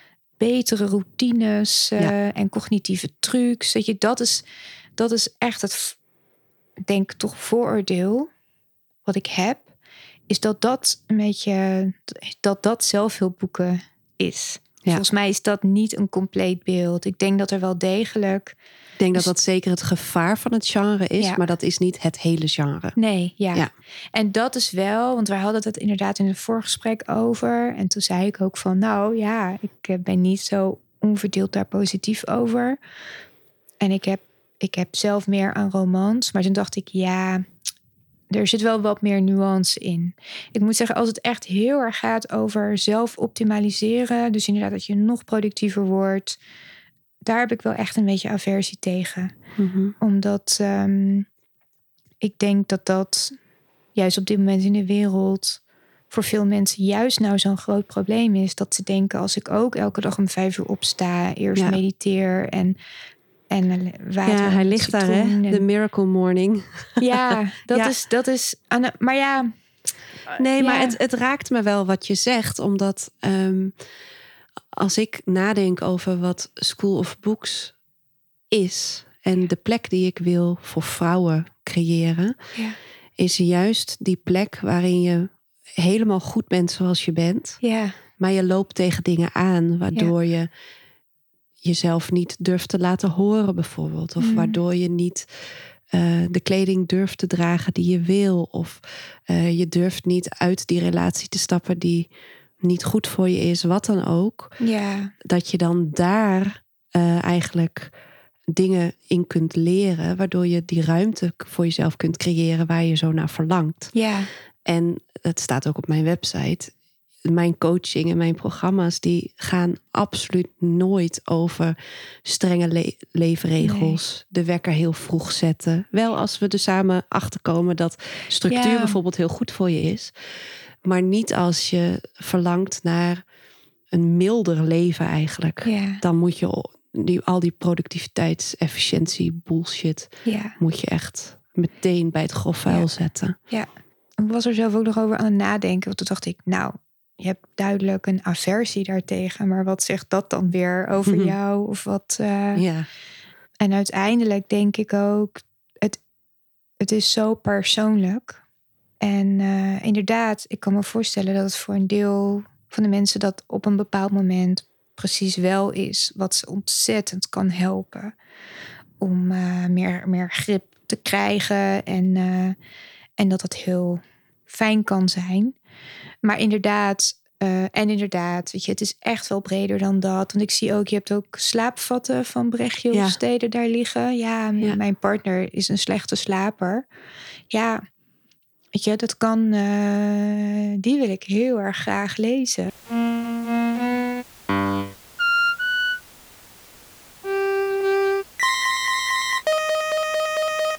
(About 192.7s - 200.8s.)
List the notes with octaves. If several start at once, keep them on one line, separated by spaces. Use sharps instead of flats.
A#3
A#3
B3
G2
F6
F#6
G4
G4
C6 A#6 B6
D#5